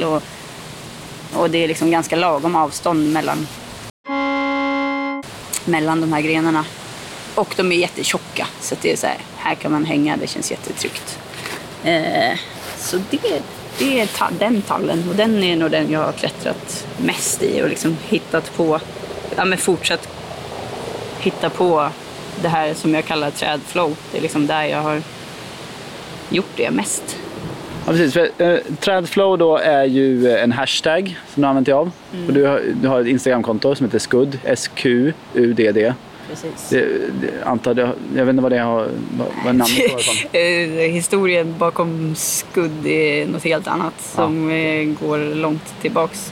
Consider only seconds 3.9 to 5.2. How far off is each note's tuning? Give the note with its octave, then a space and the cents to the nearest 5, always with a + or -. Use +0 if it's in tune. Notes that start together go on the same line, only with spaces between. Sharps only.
C#4 +0 C6 +0